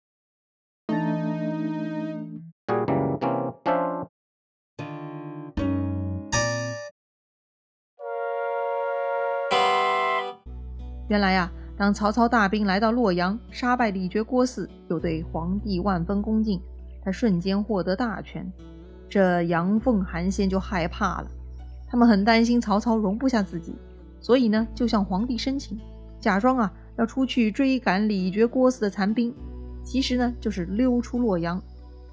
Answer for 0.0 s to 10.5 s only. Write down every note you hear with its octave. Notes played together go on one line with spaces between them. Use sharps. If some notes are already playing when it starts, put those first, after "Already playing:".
E3 A3 D4 D#4 A5 A6
A#2 G3 F#4 G#4
C#2 F#2 C#3 E3 G3 A#3
C3 E3 A#3 C4 C#4
F3 C#4 D4 F4 C5 E5
D3 D#3 F4
F#2 G#3 C#4 D#4
A#2 C4 D5 G#5 A#5
A#4 C#5 F5
G3 B3 E5 C6